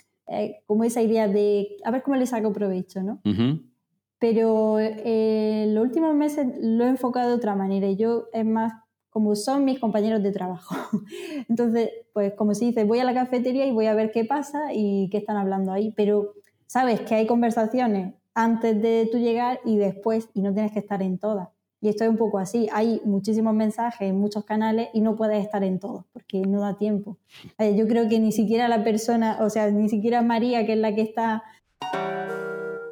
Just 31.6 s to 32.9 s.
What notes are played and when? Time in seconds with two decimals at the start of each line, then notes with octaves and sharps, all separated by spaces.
31.82 F#5 A#5
31.93 E3 G3 C#5
32.27 A#4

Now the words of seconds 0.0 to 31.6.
eh, como esa idea de a ver cómo le saco provecho, ¿no? Pero eh, los últimos meses lo he enfocado de otra manera. Yo es más como son mis compañeros de trabajo. Entonces, pues como se dice, voy a la cafetería y voy a ver qué pasa y qué están hablando ahí. Pero sabes que hay conversaciones antes de tú llegar y después y no tienes que estar en todas. Y esto es un poco así. Hay muchísimos mensajes en muchos canales y no puedes estar en todos porque no da tiempo. Eh, yo creo que ni siquiera la persona, o sea, ni siquiera María, que es la que está